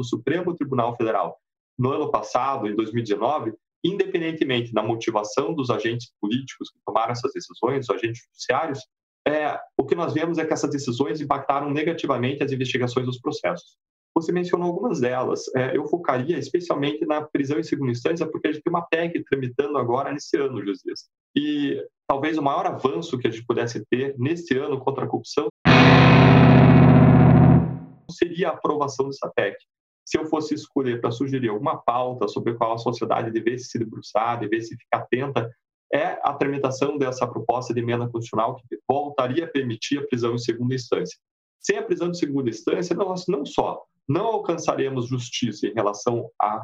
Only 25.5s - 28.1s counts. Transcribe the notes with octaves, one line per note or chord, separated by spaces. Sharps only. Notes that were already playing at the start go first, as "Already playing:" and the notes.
E2 C3 B3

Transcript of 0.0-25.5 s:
Supremo Tribunal Federal no ano passado, em 2019, independentemente da motivação dos agentes políticos que tomaram essas decisões, os agentes judiciários, é, o que nós vemos é que essas decisões impactaram negativamente as investigações dos processos. Você mencionou algumas delas. É, eu focaria especialmente na prisão em segunda instância, porque a gente tem uma PEC tramitando agora nesse ano, Josias. E talvez o maior avanço que a gente pudesse ter nesse ano contra a corrupção